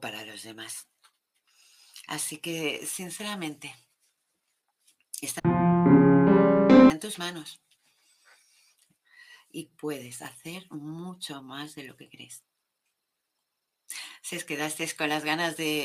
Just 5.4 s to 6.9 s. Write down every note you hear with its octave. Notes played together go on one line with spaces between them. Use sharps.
F3
C#3
G3
C4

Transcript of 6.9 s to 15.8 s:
en tus manos y puedes hacer mucho más de lo que crees. Si os quedasteis con las ganas de